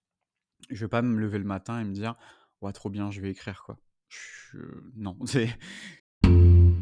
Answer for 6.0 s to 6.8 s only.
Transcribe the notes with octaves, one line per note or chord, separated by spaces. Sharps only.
F2